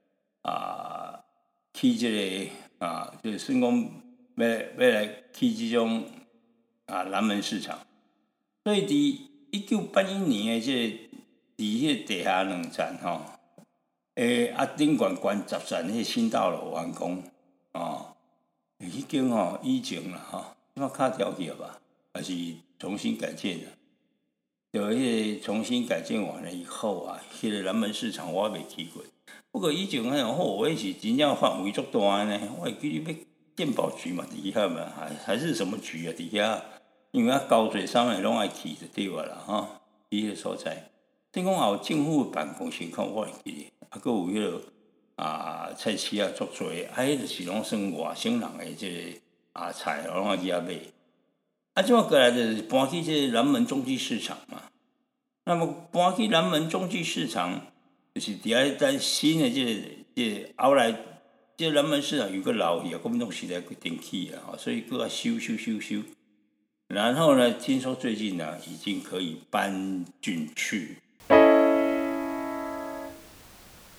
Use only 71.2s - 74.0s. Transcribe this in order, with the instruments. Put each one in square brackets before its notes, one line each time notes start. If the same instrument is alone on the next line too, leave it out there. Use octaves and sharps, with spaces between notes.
[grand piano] C#4 E4 A4 D#5 B5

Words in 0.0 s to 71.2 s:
啊，起这个啊，就是算讲要要来起这种啊南门市场。所以，伫一九八一年诶，即个伫迄地下两站吼，诶，啊顶悬悬十层迄新大楼完工，哦，已经吼以前啦吼，即马卡调去了吧，还是重新改建的？有一些重新改建完了以后啊，迄个南门市场我未去过。不过以前迄种货尾是真正范围足大呢，我会记得要鉴宝局嘛，底下嘛，还还是什么局啊？底下因为啊高水上面拢爱去就对个啦，哈，伊个所在。等讲也有政府办公情况我会记得，啊，佮有迄个啊菜市啊足多，啊，迄就是拢算外省人诶，即个啊菜拢爱去遐买。啊，即么过来就是搬去这南门中继市场嘛。那么搬去南门中继市场。就是底下在新的这这后来这南门市场有个老爷，国民党时代定起啊，所以搁要修修修修。然后呢，听说最近呢已经可以搬进去，